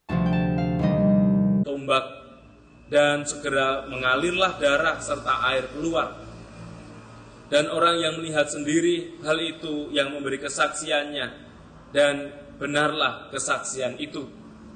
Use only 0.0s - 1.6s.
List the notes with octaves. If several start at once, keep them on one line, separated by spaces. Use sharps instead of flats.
D2 C3 F3 A5
G5
A5
F5
D#2 D#3 G3 D#5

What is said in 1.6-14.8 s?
tombak dan segera mengalirlah darah serta air keluar. Dan orang yang melihat sendiri hal itu yang memberi kesaksiannya dan benarlah kesaksian itu.